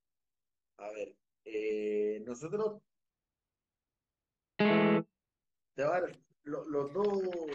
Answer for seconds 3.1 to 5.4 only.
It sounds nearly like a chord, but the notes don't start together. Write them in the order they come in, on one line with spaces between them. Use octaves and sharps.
G#3 A3 E3